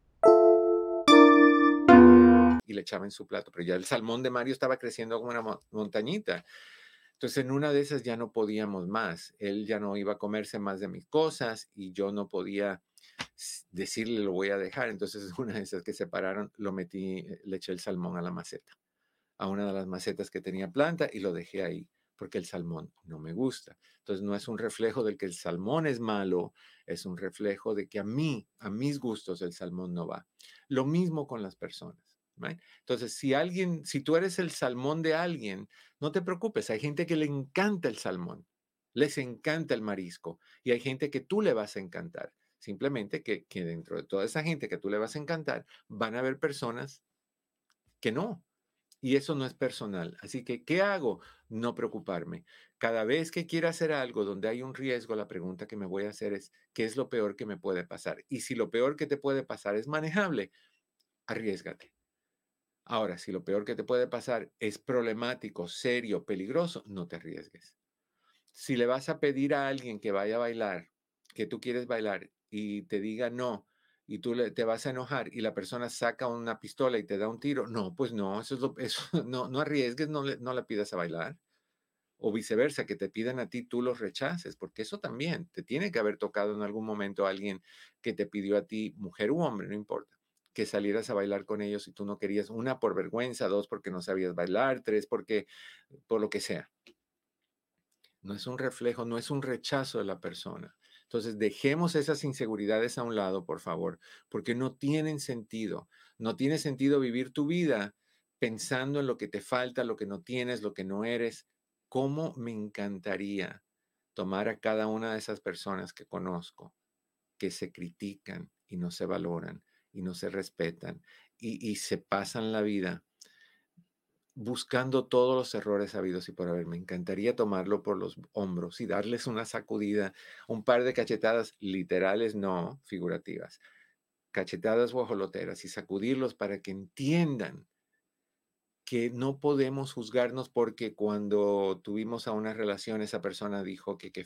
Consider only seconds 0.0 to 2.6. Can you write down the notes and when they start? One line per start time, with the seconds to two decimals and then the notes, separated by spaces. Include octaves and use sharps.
0.23 F4 A4 E5
1.08 D4 E4 A#4 D6 A6
1.88 E2 B3 F4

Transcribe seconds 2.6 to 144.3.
y le echaba en su plato. Pero ya el salmón de Mario estaba creciendo como una montañita. Entonces, en una de esas ya no podíamos más. Él ya no iba a comerse más de mis cosas y yo no podía decirle lo voy a dejar. Entonces, una de esas que separaron, lo metí, eh, le eché el salmón a la maceta, a una de las macetas que tenía planta y lo dejé ahí porque el salmón no me gusta. Entonces, no es un reflejo de que el salmón es malo, es un reflejo de que a mí, a mis gustos, el salmón no va. Lo mismo con las personas. Entonces, si alguien, si tú eres el salmón de alguien, no te preocupes, hay gente que le encanta el salmón, les encanta el marisco y hay gente que tú le vas a encantar. Simplemente que, que dentro de toda esa gente que tú le vas a encantar, van a haber personas que no. Y eso no es personal. Así que, ¿qué hago? No preocuparme. Cada vez que quiera hacer algo donde hay un riesgo, la pregunta que me voy a hacer es, ¿qué es lo peor que me puede pasar? Y si lo peor que te puede pasar es manejable, arriesgate. Ahora, si lo peor que te puede pasar es problemático, serio, peligroso, no te arriesgues. Si le vas a pedir a alguien que vaya a bailar, que tú quieres bailar y te diga no, y tú te vas a enojar y la persona saca una pistola y te da un tiro, no, pues no, eso es lo, eso, no, no arriesgues, no, no la pidas a bailar. O viceversa, que te pidan a ti, tú los rechaces, porque eso también te tiene que haber tocado en algún momento a alguien que te pidió a ti, mujer u hombre, no importa que salieras a bailar con ellos y tú no querías, una por vergüenza, dos porque no sabías bailar, tres porque por lo que sea. No es un reflejo, no es un rechazo de la persona. Entonces, dejemos esas inseguridades a un lado, por favor, porque no tienen sentido. No tiene sentido vivir tu vida pensando en lo que te falta, lo que no tienes, lo que no eres. ¿Cómo me encantaría tomar a cada una de esas personas que conozco, que se critican y no se valoran, y no se respetan y, se pasan la vida buscando todos los errores habidos y por haber. Me encantaría tomarlo por los hombros y darles una sacudida, un par de cachetadas literales, no figurativas, cachetadas guajoloteras y sacudirlos para que entiendan que no podemos juzgarnos porque cuando tuvimos a una relación esa persona dijo que qué